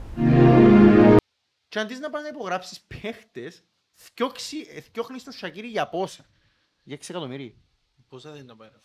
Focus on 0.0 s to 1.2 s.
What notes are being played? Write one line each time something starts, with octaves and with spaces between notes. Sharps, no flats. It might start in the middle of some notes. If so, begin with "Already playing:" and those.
C3 D#3 A#3 F4
G#2 G#3 F4
A#2 G#3 D#4